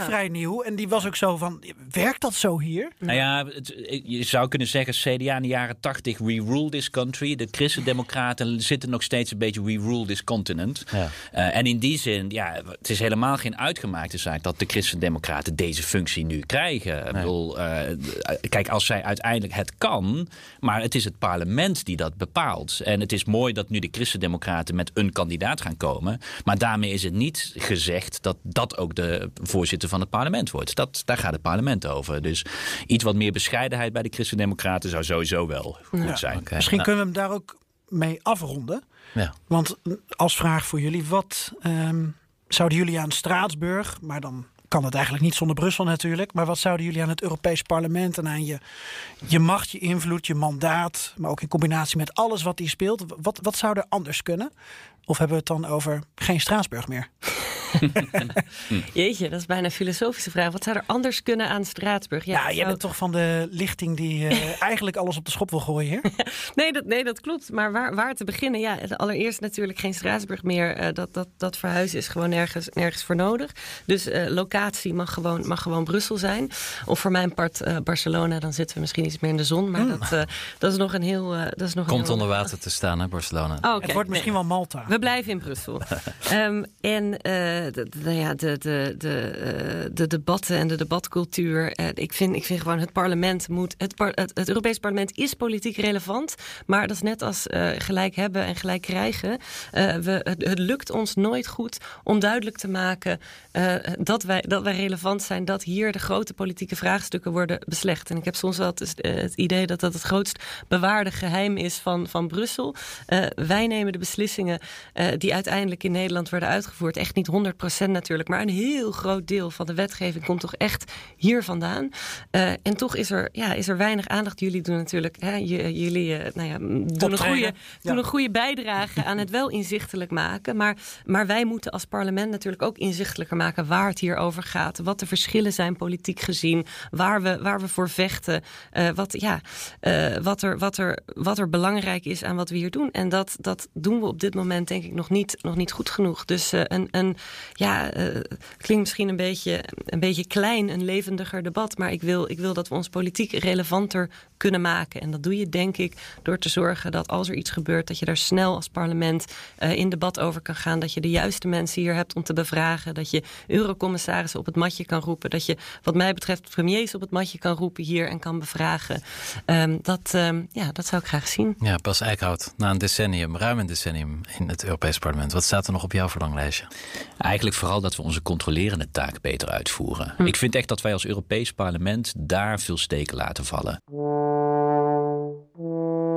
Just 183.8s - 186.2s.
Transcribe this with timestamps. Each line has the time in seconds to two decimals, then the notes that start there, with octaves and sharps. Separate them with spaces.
183.90 D3
185.58 E3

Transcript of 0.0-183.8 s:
vrij nieuw. En die was ook zo van, werkt dat zo hier? Nou ja, het- je zou kunnen zeggen, CDA in de jaren 80, we rule this country. De christendemocraten zitten nog steeds een beetje, we rule this continent. Ja. Eh, en in die zin, ja, het is helemaal geen uitgemaakte zaak dat de christendemocraten deze functie nu krijgen. Ik bedoel, eh, kijk, als zij uiteindelijk het kan, maar het is het parlement die dat bepaalt. En het is mooi dat nu de christendemocraten met een kandidaat gaan komen. Maar daarmee is het niet gezegd dat dat ook de voorzitter van het parlement wordt. Dat, daar gaat het parlement over. Dus iets wat meer bescheidenheid bij de christendemocraten zou sowieso wel goed zijn. Misschien Nou, kunnen we hem daar ook mee afronden. ja. Want als vraag voor jullie, wat ehm, zouden jullie aan Straatsburg, maar dan kan het eigenlijk niet zonder Brussel natuurlijk, maar wat zouden jullie aan het Europees Parlement en aan je, je macht, je invloed, je mandaat, maar ook in combinatie met alles wat die speelt, wat, wat zou er anders kunnen? Of hebben we het dan over geen Straatsburg meer? Jeetje, dat is bijna een filosofische vraag. Wat zou er anders kunnen aan Straatsburg? Ja, het jij zou- bent toch van de lichting die eh, eigenlijk alles op de schop wil gooien? Nee, dat, nee, dat klopt. Maar waar, waar te beginnen? Ja, allereerst natuurlijk geen Straatsburg meer. Eh, dat, dat, dat verhuizen is gewoon nergens, nergens voor nodig. Dus eh, locatie mag gewoon, mag gewoon Brussel zijn. Of voor mijn part eh, Barcelona, dan zitten we misschien iets meer in de zon. Maar dat, eh, dat is nog een heel... eh, dat is nog een Komt heel- onder water te staan, hè, Barcelona. Oh, oké. het wordt misschien Nee. wel Malta. We blijven in Brussel. Ehm, en eh, de, de- nou ja, de, de, de, eh, de debatten en de debatcultuur. ik, vind, ik vind gewoon het parlement moet. Het, par- het, Europees parlement is politiek relevant. Maar dat is net als eh, gelijk hebben en gelijk krijgen. Eh, we, het, lukt ons nooit goed om duidelijk te maken dat, wij, dat wij relevant zijn. Dat hier de grote politieke vraagstukken worden beslecht. En ik heb soms wel het, het idee dat dat het grootst bewaarde geheim is van, van Brussel. Wij nemen de beslissingen die uiteindelijk in Nederland worden uitgevoerd echt niet 100% 100% natuurlijk, maar een heel groot deel van de wetgeving komt toch echt hier vandaan. Uh, en toch is er, ja, is er weinig aandacht. Jullie doen natuurlijk, hè, jullie uh, nou ja, doen, een goede, doen een goede bijdrage aan het wel inzichtelijk maken. Maar, maar wij moeten als parlement natuurlijk ook inzichtelijker maken waar het hier over gaat. Wat de verschillen zijn politiek gezien, waar we, waar we voor vechten. Uh, wat, ja, wat, er, wat, er, wat er belangrijk is aan wat we hier doen. En dat, dat doen we op dit moment denk ik nog niet, nog niet goed genoeg. Dus een, een ja, klinkt misschien een beetje, een beetje klein, een levendiger debat. Maar ik wil, ik wil dat we ons politiek relevanter kunnen maken. En dat doe je denk ik door te zorgen dat als er iets gebeurt, dat je daar snel als parlement uh, in debat over kan gaan. Dat je de juiste mensen hier hebt om te bevragen. Dat je eurocommissarissen op het matje kan roepen. Dat je wat mij betreft premiers op het matje kan roepen hier en kan bevragen. Um, dat, um, ja, dat zou ik graag zien. Ja, Bas Eickhout, na een decennium, ruim een decennium in het Europees Parlement. Wat staat er nog op jouw verlanglijstje? Eigenlijk vooral dat we onze controlerende taak beter uitvoeren. Hm. Ik vind echt dat wij als Europees Parlement daar veel steken laten vallen.